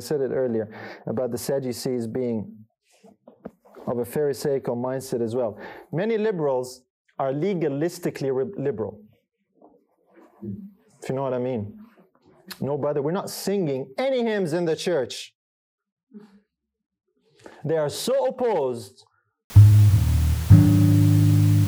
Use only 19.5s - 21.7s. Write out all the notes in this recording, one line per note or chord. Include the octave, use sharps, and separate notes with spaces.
G#2
D#1
G#2 D#3 F#3 D4